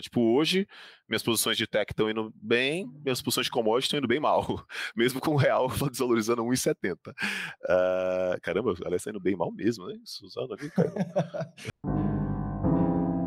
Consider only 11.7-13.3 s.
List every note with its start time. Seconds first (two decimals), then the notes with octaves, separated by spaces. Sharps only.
11.84 G#1 G2 D3
12.63 F2 C#3 E3